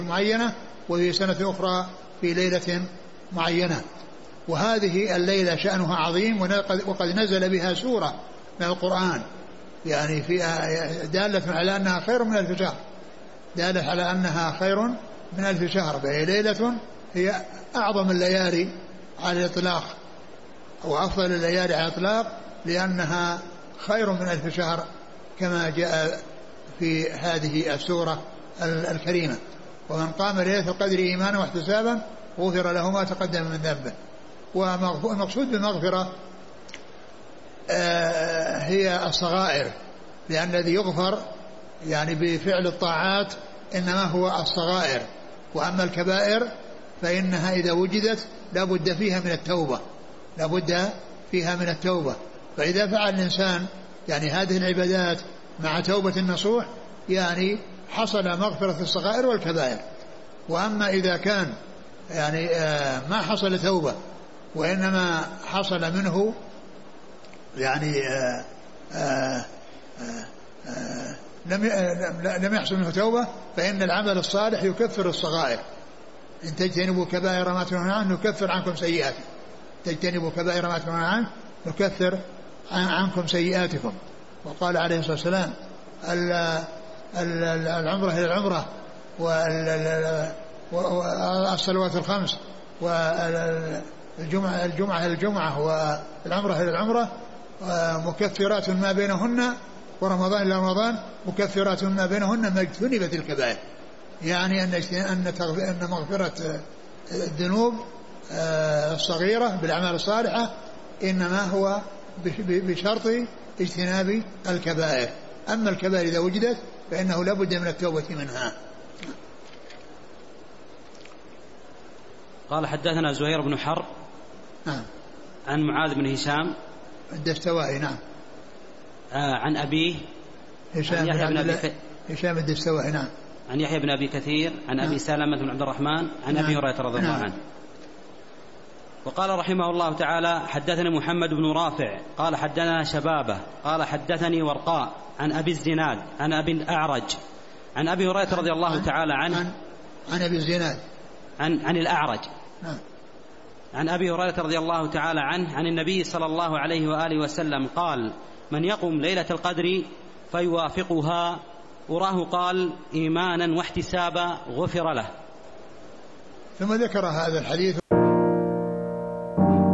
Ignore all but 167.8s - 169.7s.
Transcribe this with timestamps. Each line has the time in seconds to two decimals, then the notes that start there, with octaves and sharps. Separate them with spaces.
167.91 A#2 F3 A#3 D#4
169.37 F#2 D#3 G3 A#3 D4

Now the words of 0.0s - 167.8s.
معينة وفي سنة أخرى في ليلة معينة. وهذه الليلة شأنها عظيم وقد نزل بها سورة من القرآن. يعني في دالة على أنها خير من ألف شهر. دالة على أنها خير من ألف شهر فهي ليلة هي أعظم الليالي على الإطلاق أو أفضل الليالي على الإطلاق لأنها خير من ألف شهر كما جاء في هذه السورة الكريمة. ومن قام ليلة القدر إيمانا واحتسابا غفر له ما تقدم من ذنبه. والمقصود بالمغفرة آه، هي الصغائر لأن الذي يغفر يعني بفعل الطاعات إنما هو الصغائر وأما الكبائر فإنها إذا وجدت لا بد فيها من التوبة لا بد فيها من التوبة. فإذا فعل الإنسان يعني هذه العبادات مع توبة النصوح يعني حصل مغفرة الصغائر والكبائر. وأما إذا كان يعني آه، ما حصل توبة وإنما حصل منه يعني آه، آآ لم لم يحصل منه توبة فإن العمل الصالح يكفر الصغائر. إن تجتنبوا كبائر ما تنهون عنه نكفر عنكم سيئاتكم. تجتنبوا كبائر ما تنهون عنه نكفر عنكم سيئاتكم. وقال عليه الصلاة والسلام العمرة إلى العمرة والصلوات الخمس والجمعة الجمعة الجمعة والعمرة إلى العمرة مكفرات ما بينهن ورمضان إلى رمضان مكفرات ما بينهن ما اجتنبت الكبائر. يعني أن أن أن مغفرة الذنوب آه، الصغيرة بالأعمال الصالحة إنما هو بشرط اجتناب الكبائر. أما الكبائر إذا وجدت فإنه لا بد من التوبة منها. قال حدثنا زهير بن حرب نعم. عن معاذ بن هشام. الدستوائي نعم. آه عن أبيه هشام بن أبي هشام الدستوائي نعم عن يحيى بن أبي كثير عن نعم. أبي سلمة بن عبد الرحمن عن نعم. أبي هريرة رضي الله نعم. عنه وقال رحمه الله تعالى حدثني محمد بن رافع قال حدثنا شبابة قال حدثني ورقاء عن أبي الزناد عن أبي الأعرج عن أبي هريرة رضي الله تعالى عنه عن, عن أبي الزناد عن عن الأعرج نعم عن أبي هريرة رضي الله تعالى عنه عن النبي صلى الله عليه وآله وسلم قال من يقم ليلة القدر فيوافقها. وراه قال إيمانا واحتسابا غفر له. ثم ذكر هذا الحديث